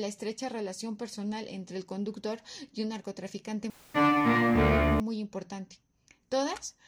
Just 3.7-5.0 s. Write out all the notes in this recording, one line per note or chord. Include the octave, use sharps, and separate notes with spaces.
D3 D4
A#2 A#3
D2 D3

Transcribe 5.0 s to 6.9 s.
muy importante. Todas